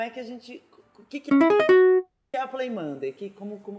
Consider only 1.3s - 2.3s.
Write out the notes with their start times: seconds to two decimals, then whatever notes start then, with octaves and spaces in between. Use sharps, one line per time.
1.31 C#4
1.41 E4
1.50 G#4
1.60 D#5
1.69 F#4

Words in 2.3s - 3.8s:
é a Play Monday? Que, como, como